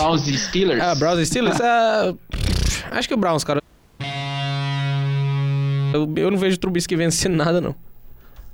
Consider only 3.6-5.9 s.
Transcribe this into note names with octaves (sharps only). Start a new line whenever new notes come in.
C#3 F5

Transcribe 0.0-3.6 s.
Browns e Steelers. Ah, Browns e Steelers? uh, acho que o Browns, cara.